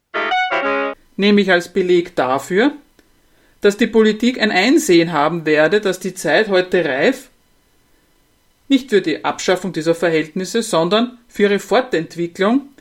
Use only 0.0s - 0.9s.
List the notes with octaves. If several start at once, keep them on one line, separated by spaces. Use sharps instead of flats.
G#3 A3 D#4 F4 G4 A4
F#5
F#3 E4 G4 C5 C#5 F5
G#3 C#4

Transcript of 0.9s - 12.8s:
nämlich als Beleg dafür, dass die Politik ein Einsehen haben werde, dass die Zeit heute reif nicht für die Abschaffung dieser Verhältnisse, sondern für ihre Fortentwicklung